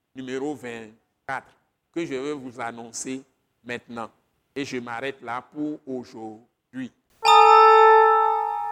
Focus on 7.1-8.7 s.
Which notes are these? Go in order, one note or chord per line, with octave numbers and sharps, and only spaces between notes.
A4 G#5 A#5 D#6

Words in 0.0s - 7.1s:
numéro 24 que je vais vous annoncer maintenant. Et je m'arrête là pour aujourd'hui.